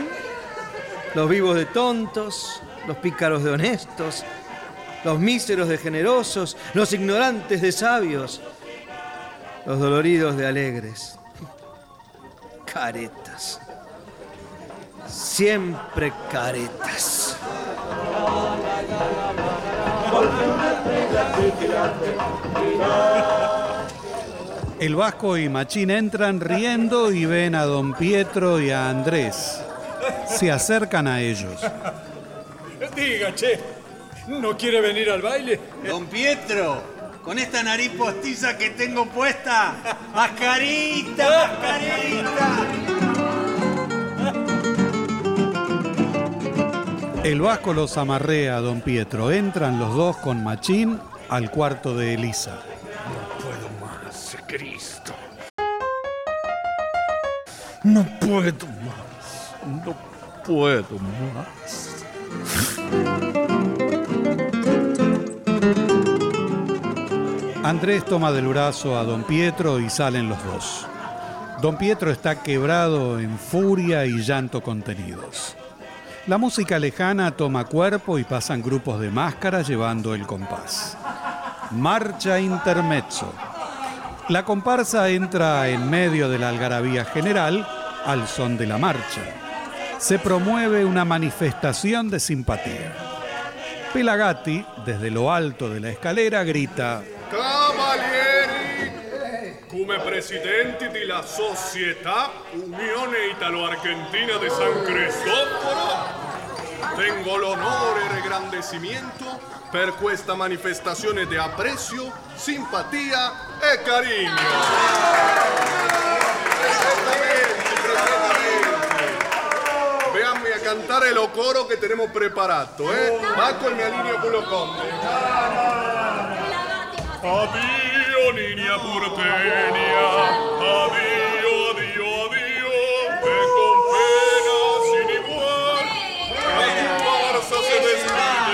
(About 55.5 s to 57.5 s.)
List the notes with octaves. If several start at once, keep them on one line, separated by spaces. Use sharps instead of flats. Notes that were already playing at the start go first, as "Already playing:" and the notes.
G#4
C5
C#5
D#5
D#5
F5
F5
D#5
F5
D#5
C#5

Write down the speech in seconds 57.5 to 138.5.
No puedo más. No más. Andrés toma del brazo a don Pietro y salen los dos. Don Pietro está quebrado en furia y llanto contenidos. La música lejana toma cuerpo y pasan grupos de máscaras llevando el compás. Marcha intermezzo. La comparsa entra en medio de la algarabía general al son de la marcha. Se promueve una manifestación de simpatía. Pelagatti, desde lo alto de la escalera, grita: Cavalieri, come presidenti della Società Unione Italo-Argentina de San Cristoforo, tengo l'onore e ringrandecimiento per questa manifestazione di apprezzio, simpatia e cariño. Véanme a cantare lo coro che tenemos preparato, eh? Marco il mio alineo con lo conde. Addio niña porteña, addio,